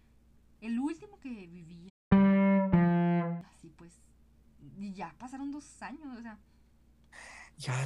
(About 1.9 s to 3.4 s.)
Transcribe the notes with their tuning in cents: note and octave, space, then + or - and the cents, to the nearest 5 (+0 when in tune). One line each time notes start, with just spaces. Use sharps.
G3 -5
F3 -15